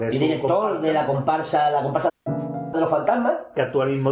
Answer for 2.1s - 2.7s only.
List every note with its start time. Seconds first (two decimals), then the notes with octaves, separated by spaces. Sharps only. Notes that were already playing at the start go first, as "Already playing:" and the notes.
2.26 C#3 E3 A#3 D4 E5
2.54 F5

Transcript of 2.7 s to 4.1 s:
de los fantasmas. Que actúa el mismo